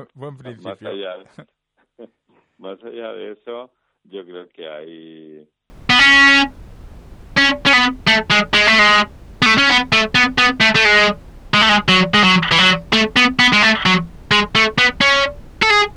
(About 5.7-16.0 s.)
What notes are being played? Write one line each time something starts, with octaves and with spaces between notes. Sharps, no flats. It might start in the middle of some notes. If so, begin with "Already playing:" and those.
B3
C#4
C#4
C#4
B3
A3
G#3
G#3
A3
G#3
B3
A3
C#4
B3
A3
B3
B3
A3
A3
G#3
G#3
A3
G#3
F#3
G#3
F#3
E3
F#3
A3
B3
B3
G#3
A3
F#3
G#3
A3
B3
C#4
A4
G#4